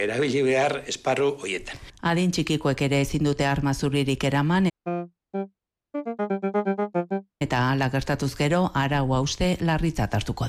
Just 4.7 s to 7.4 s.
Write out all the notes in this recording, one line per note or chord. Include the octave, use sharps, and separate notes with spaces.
F3
G3
D4
A#3
G#3
G3
G3
G#3
G3
G#3
F3
G3